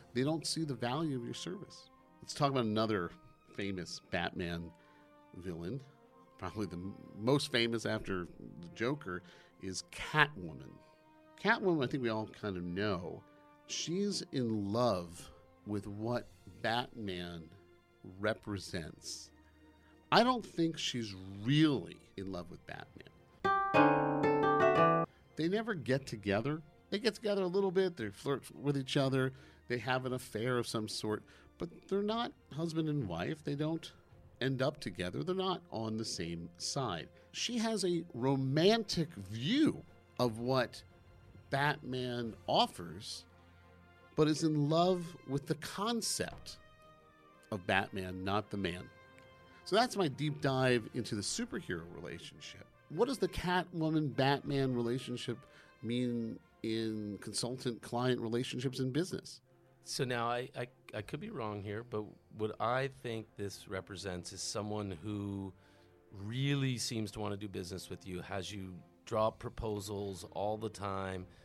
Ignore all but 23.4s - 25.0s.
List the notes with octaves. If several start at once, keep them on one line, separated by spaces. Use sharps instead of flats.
G4
D3 C4 C#4 D#4
A4
G4
F#4 E5
E3 D5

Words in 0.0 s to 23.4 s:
They don't see the value of your service. Let's talk about another famous Batman villain. Probably the most famous after the Joker is Catwoman. Catwoman, I think we all kind of know. She's in love with what Batman represents. I don't think she's really in love with Batman.